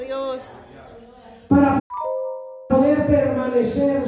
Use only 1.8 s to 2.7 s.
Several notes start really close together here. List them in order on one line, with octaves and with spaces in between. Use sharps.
B5 D6 A#5 D#5 C5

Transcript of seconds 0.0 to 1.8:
Dios. para